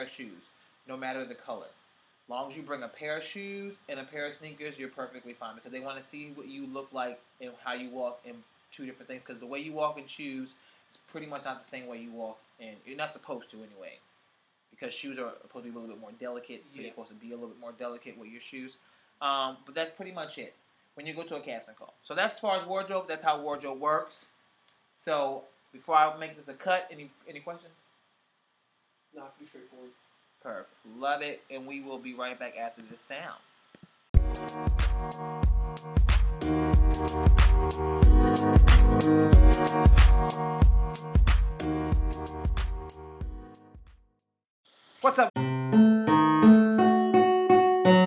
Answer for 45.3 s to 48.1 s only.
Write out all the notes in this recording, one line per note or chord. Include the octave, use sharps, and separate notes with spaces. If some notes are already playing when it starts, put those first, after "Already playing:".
C3
A3
D#3
A3
F#4
F#4
F#4
F#3